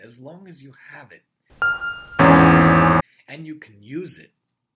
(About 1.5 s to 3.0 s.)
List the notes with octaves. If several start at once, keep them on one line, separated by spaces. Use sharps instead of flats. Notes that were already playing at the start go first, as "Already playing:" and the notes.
F6
G#1 E2 C#4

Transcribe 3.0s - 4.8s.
and you can use it,